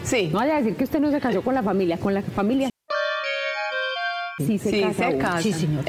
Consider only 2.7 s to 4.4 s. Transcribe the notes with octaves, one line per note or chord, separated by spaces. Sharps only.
D5 D#5 C#6 F6 G6
C#5 C#7 D7 G7
G#5
C5 G6
F5